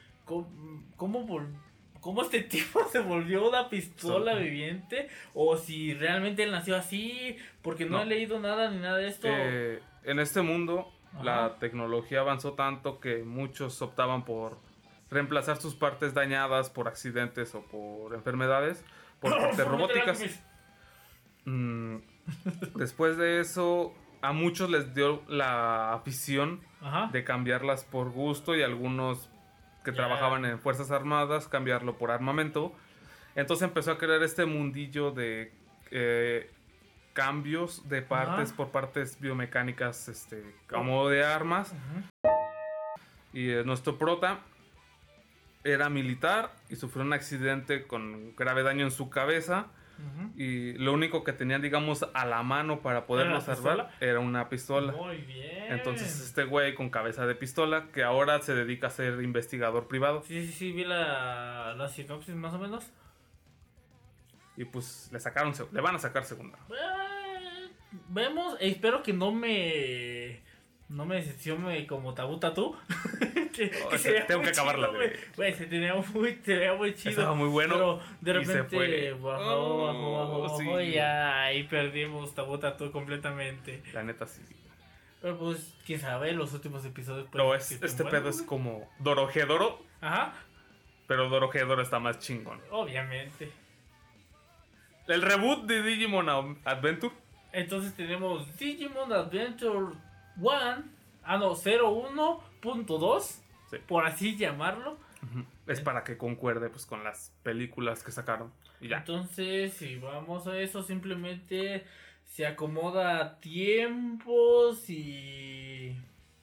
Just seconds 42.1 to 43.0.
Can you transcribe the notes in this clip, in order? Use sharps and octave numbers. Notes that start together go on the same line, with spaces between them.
D#5 A5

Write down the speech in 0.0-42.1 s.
cómo, cómo, cómo este tipo se volvió una pistola So- viviente o si realmente él nació así, porque no, No. he leído nada ni nada de esto. Eh, en este mundo, Ajá. la tecnología avanzó tanto que muchos optaban por reemplazar sus partes dañadas por accidentes o por enfermedades por partes robóticas. Mm, después de eso, a muchos les dio la afición Ajá. de cambiarlas por gusto y algunos que trabajaban en Fuerzas Armadas cambiarlo por armamento. Entonces empezó a crear este mundillo de eh, cambios de partes Ajá. por partes biomecánicas este, como de armas.